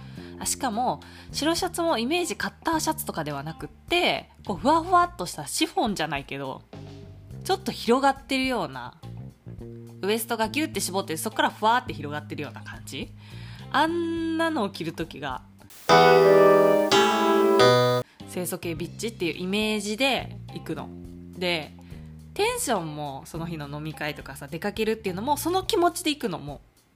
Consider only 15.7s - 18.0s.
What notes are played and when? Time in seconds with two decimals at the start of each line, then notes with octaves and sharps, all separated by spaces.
15.89 E2 G3 B4 F#5
16.26 G#3 D#4 D5
16.92 A2 G#3 A3 C#4 E4 G4
17.60 B2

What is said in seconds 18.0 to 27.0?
清楚系ビッチっていうイメージで行くの。で、テンションもその日の飲み会とかさ、出かけるっていうのも、その気持ちで行くのも。